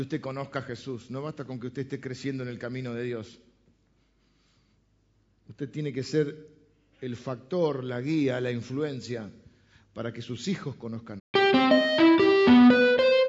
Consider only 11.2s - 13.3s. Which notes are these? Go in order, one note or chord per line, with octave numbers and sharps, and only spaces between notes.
G4
C4
D#5
E4
G4
B3
B4
C5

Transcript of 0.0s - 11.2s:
usted conozca a Jesús, no basta con que usted esté creciendo en el camino de Dios. Usted tiene que ser el factor, la guía, la influencia para que sus hijos conozcan